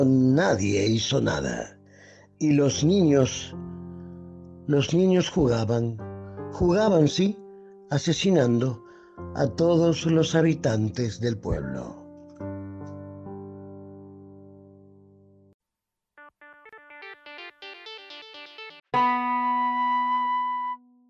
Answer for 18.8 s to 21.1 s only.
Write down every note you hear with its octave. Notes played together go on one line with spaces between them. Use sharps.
B3 B5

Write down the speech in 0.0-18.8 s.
nadie hizo nada. Y los niños, los niños jugaban, jugaban, sí, asesinando a todos los habitantes del pueblo.